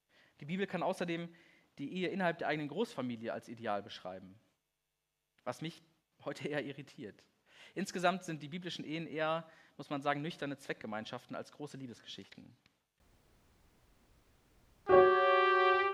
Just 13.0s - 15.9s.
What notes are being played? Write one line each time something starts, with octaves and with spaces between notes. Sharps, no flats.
F#4 G4 C#5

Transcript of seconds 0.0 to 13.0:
Die Bibel kann außerdem die Ehe innerhalb der eigenen Großfamilie als Ideal beschreiben, was mich heute eher irritiert. Insgesamt sind die biblischen Ehen eher, muss man sagen, nüchterne Zweckgemeinschaften als große Liebesgeschichten.